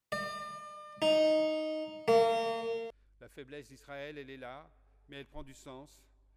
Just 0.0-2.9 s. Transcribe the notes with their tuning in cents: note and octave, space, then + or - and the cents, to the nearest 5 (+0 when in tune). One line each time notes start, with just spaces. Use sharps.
D5 +40
D#4 +0
A#3 -35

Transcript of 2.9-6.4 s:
La faiblesse d'Israël, elle est là, mais elle prend du sens.